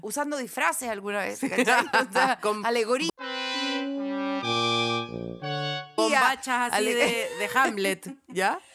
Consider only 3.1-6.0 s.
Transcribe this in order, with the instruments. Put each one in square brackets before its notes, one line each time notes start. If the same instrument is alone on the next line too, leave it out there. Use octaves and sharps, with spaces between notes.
[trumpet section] C4 B4
[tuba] C#4
[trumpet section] G3
[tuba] A#2 [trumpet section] G5 G#5 D6
[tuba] A#1
[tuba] D3 [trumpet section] C#5 F#5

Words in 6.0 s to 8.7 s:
bombachas así ale- de, de Hamlet, ¿ya?